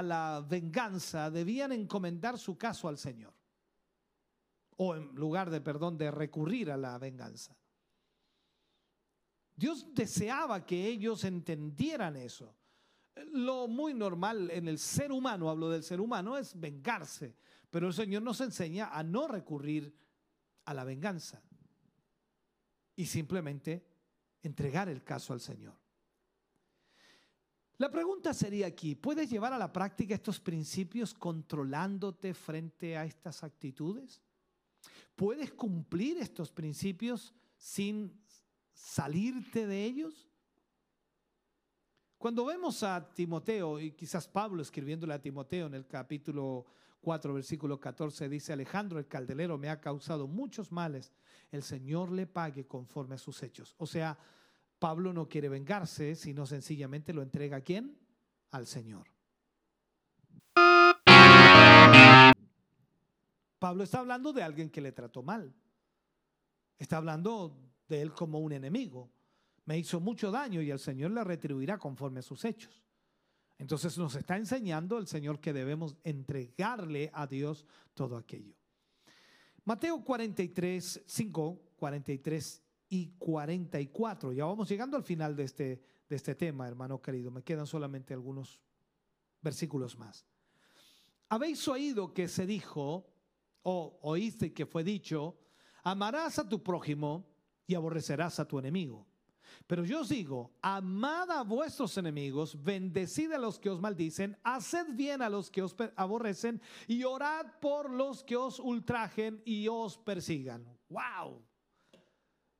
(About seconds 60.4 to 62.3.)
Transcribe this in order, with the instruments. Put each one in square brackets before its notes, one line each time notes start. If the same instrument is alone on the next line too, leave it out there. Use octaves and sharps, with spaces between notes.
[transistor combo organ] F4 D#6
[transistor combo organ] C3 G3 F4 [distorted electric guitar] F#3 C#4
[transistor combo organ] A#2 D#4
[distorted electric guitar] C3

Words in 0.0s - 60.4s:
la venganza, debían encomendar su caso al Señor o en lugar de, perdón, de recurrir a la venganza. Dios deseaba que ellos entendieran eso. Lo muy normal en el ser humano, hablo del ser humano, es vengarse, pero el Señor nos enseña a no recurrir a la venganza y simplemente entregar el caso al Señor. La pregunta sería aquí, ¿puedes llevar a la práctica estos principios controlándote frente a estas actitudes? ¿Puedes cumplir estos principios sin salirte de ellos? Cuando vemos a Timoteo, y quizás Pablo escribiéndole a Timoteo en el capítulo 4, versículo 14, dice, Alejandro el caldelero me ha causado muchos males, el Señor le pague conforme a sus hechos. O sea, Pablo no quiere vengarse, sino sencillamente lo entrega a quién? Al Señor.